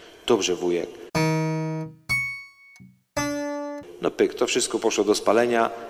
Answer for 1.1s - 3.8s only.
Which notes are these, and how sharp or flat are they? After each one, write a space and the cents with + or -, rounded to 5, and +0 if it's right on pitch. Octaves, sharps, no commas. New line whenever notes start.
D#3 +30
C#6 +0
D4 -25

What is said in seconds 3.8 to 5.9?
No pyk, to wszystko poszło do spalenia.